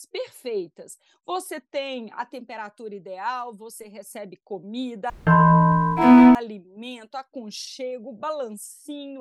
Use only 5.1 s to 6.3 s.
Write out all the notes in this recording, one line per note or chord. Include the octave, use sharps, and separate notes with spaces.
E3 B5 C6 G6
B3 E4 F#5 A#5